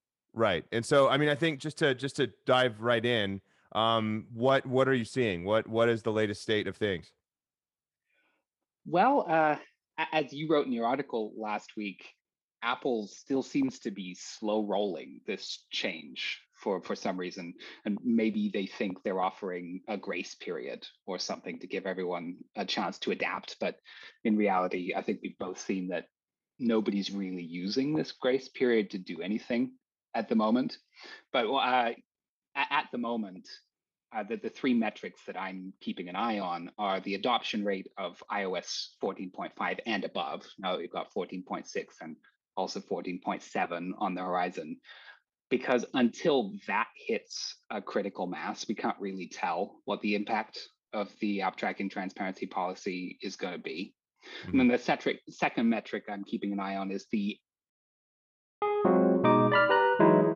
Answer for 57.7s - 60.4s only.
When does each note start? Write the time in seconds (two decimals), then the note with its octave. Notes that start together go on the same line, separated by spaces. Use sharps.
58.62 G#4
58.85 F#3 G#3 C4 F4 F#4
59.23 B2 G#3 D#4 D#5 D6
59.52 D5 B5 F6
59.69 G4 B4 A#5 F#6
59.99 E3 F#3 G#3 D#4 E4 F#4